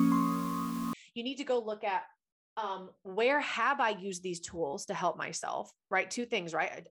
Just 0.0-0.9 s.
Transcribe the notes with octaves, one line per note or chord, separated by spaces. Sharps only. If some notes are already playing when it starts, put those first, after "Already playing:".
Already playing: F3 A#3 C#4 C#6 D#6
C6